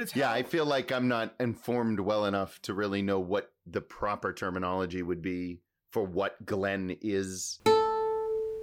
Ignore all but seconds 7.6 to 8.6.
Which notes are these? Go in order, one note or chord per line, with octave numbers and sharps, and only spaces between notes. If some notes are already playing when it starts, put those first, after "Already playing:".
A4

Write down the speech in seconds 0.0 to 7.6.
it's yeah, how- I feel like I'm not informed well enough to really know what the proper terminology would be for what Glen is